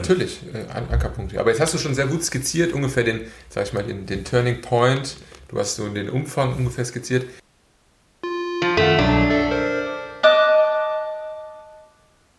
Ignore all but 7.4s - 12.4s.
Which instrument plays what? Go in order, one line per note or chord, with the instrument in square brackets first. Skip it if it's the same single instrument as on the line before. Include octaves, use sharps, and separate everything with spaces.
[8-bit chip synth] F4
[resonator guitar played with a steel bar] F3
[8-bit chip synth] F#2 D#3 F#5 [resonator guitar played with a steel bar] A3
[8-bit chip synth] C2 B2 F#3 [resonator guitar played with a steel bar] D4
[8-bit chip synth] A4 D5 E5
A#4 C5
[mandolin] D#5 A5 D6 F#6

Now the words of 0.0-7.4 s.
Natürlich, äh, Ankerpunkte. Aber jetzt hast du schon sehr gut skizziert, ungefähr den, sag ich mal, den, den Turning Point. Du hast so den Umfang ungefähr skizziert.